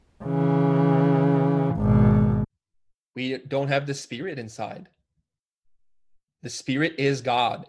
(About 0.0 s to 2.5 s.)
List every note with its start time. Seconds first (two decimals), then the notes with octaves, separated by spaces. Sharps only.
0.24 C#3 E3
1.76 G#1 B2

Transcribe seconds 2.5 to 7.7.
we don't have the spirit inside. The spirit is God.